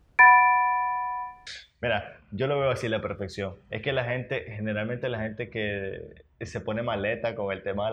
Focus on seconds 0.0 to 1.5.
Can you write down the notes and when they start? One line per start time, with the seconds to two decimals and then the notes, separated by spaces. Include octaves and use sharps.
0.19 F#5 B5 A6 D7